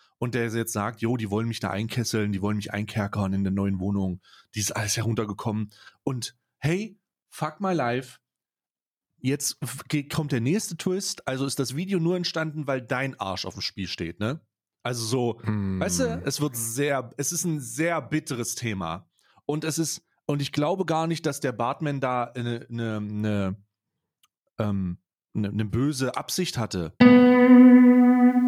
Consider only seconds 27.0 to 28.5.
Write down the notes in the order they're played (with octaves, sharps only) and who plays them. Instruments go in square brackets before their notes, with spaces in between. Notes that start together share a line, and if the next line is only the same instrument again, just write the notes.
[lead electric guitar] B3